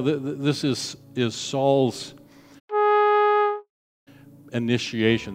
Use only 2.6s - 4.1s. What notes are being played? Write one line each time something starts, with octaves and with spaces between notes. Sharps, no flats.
G#4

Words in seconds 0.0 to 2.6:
th- th- this is, is Saul's